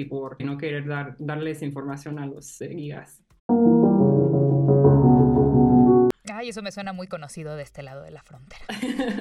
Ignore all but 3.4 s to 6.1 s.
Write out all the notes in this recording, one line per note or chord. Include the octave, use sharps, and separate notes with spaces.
A#3
E3
G3
C#3
E3
C#3
C#3
C#3
C#2
B2
C#2
C#2
B2
B2
F#4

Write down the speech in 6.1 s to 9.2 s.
Ay, eso me suena muy conocido de este lado de la frontera.